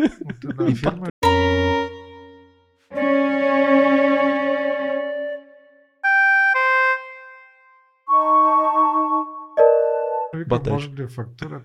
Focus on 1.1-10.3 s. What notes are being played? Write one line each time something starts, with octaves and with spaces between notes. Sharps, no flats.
F2 C#4 A#4 A#5 B5
C#4 D5
G5
C5
D#4 A5 C#6
A#4 B4 D5 D#5 A5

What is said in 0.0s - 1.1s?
от една И фирма.